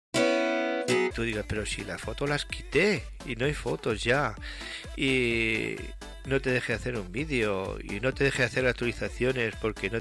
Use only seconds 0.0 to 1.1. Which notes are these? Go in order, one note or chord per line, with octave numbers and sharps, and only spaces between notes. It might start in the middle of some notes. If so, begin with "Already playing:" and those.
B3 C#4 E4
F#3 B3 G#4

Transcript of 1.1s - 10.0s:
tú digas, pero si la foto las quité y no hay fotos ya y no te deje hacer un vídeo y no te deje hacer actualizaciones porque no